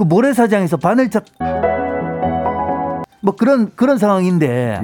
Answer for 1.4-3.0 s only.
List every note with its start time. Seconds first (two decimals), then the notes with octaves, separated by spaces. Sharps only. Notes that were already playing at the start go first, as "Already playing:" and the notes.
Already playing: E2 C#5 F#5
1.55 G#3
1.63 B4 E5
1.78 C#4
2.01 E3
2.22 E2 C#5 F#5
2.45 G#3 F#5 B5
2.59 G#5
2.68 C#4 C#5 F#5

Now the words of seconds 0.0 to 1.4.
그 모래사장에서 바늘 찾